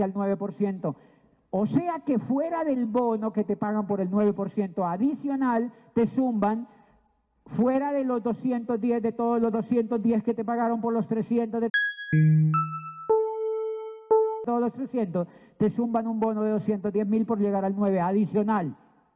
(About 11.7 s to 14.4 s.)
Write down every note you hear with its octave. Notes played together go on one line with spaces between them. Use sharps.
G#6
D#3
E6
A4
A4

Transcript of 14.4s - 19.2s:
todos los 300, te zumban un bono de 210 mil por llegar al 9 adicional.